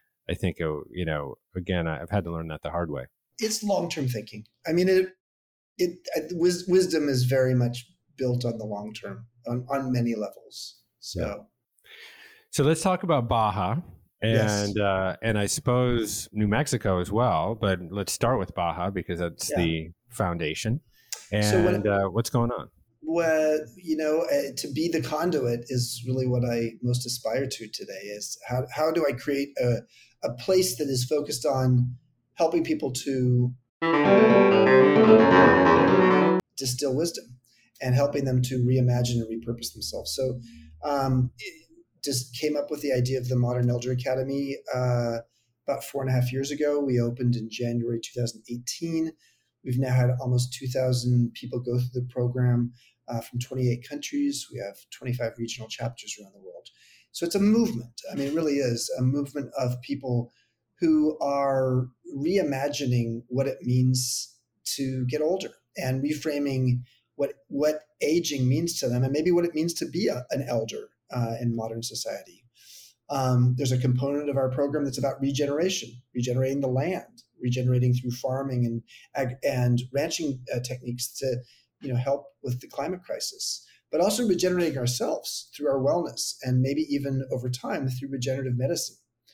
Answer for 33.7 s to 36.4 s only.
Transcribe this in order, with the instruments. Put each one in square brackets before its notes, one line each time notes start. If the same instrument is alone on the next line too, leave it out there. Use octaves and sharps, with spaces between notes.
[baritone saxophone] E3
D3
[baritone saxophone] B2 [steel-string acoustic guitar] G3
[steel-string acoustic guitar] A3
G3
[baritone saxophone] A2
C3
D3
[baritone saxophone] B2 [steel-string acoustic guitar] A3
[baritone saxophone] G2
[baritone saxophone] A2 [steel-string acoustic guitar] A3
[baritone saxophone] F#2 [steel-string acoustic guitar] F#3
[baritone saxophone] F#2 [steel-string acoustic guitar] F#3
[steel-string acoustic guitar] D3
[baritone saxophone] E2 [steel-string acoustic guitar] E3
[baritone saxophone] F#2
E2
[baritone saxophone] F#2 [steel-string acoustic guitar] E3
[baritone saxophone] G2 [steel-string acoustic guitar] F#3
[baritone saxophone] B2
D3
E3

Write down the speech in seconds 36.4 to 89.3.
distill wisdom and helping them to reimagine and repurpose themselves. So. Um, just came up with the idea of the Modern Elder Academy uh, about four and a half years ago. We opened in January 2018. We've now had almost 2,000 people go through the program uh, from 28 countries. We have 25 regional chapters around the world. So it's a movement. I mean, it really is a movement of people who are reimagining what it means to get older and reframing what what aging means to them and maybe what it means to be a, an elder uh, in modern society. Um, there's a component of our program that's about regeneration, regenerating the land, regenerating through farming and ag- and ranching uh, techniques to you know help with the climate crisis, but also regenerating ourselves through our wellness and maybe even over time through regenerative medicine.